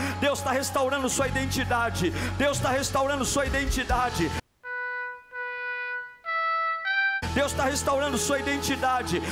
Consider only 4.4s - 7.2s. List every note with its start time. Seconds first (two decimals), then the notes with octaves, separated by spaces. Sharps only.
4.65 B4
5.33 B4
6.26 E5
6.85 G5